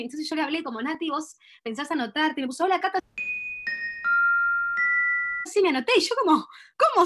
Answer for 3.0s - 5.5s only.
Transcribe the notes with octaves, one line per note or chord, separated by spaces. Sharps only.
D#7
A#6
F6
B6